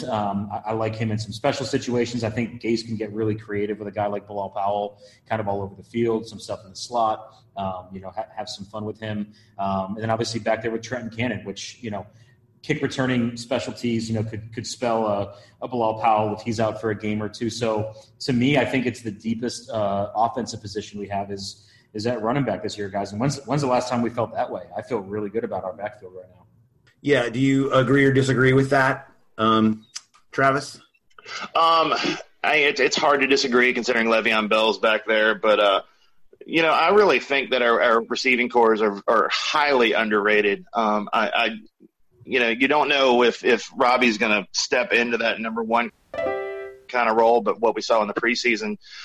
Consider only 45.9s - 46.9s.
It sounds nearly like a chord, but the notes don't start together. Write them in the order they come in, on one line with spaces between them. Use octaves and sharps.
D5 E5 C5 G4